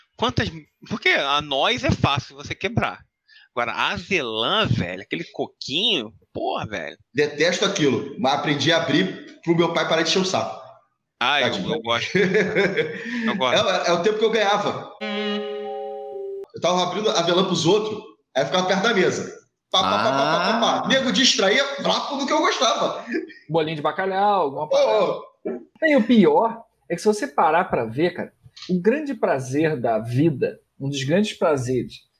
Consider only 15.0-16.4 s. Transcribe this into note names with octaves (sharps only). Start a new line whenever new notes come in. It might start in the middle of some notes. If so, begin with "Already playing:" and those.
Already playing: G#3 G#4 C#5 G5
G#4
C#5 G5
G4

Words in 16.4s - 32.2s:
Eu tava abrindo a velã pros outros, aí eu ficava perto da mesa. Pá, pá, pá, pá, pá, pá, Ah. pá. Nego distraía, vapo do que eu gostava. Bolinho de bacalhau, alguma parada. ô, E o pior é que se você parar pra ver, cara, o grande prazer da vida, um dos grandes prazeres,